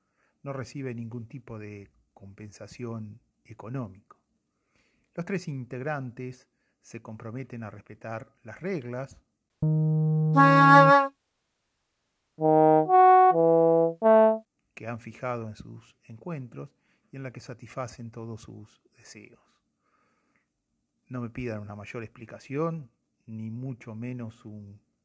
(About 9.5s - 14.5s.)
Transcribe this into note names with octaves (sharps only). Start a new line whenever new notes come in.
D#3
C#4
D#3
F#4
E3
A3